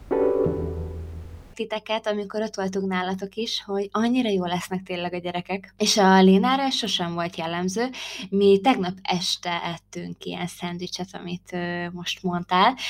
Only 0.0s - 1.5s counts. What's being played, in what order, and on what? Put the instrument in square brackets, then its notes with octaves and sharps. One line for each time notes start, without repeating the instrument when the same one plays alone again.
[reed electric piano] C#4 D4 F#4 G4 A4 B4
E2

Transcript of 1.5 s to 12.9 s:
titeket, amikor ott voltunk nálatok is, hogy annyira jó lesznek tényleg a gyerekek. És a Lénára sosem volt jellemző. Mi tegnap este ettünk ilyen szendvicset, amit uh, most mondtál.